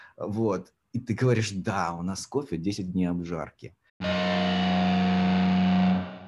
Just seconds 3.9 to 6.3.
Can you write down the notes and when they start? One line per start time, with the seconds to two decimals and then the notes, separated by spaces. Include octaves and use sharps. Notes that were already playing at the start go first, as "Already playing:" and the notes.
4.01 F#2 D#5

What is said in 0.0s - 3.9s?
вот. И ты говоришь, да, у нас кофе 10 дней обжарки